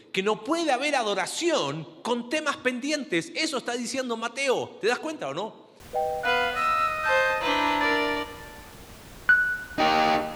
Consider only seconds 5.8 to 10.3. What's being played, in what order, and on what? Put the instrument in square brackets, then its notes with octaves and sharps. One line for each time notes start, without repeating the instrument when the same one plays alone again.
[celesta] B4 D#5 G5
[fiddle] B3 B4 [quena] F5 [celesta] F#6
[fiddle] D#5 [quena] E6
[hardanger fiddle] C5 A5 [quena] G6
[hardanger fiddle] D4 E4 [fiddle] B4 C5 [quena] A#5
[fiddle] A#4 D5 [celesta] A6
[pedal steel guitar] F#6
[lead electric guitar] D#4 G4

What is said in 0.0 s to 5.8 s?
que no puede haber adoración con temas pendientes. Eso está diciendo Mateo. ¿Te das cuenta o no?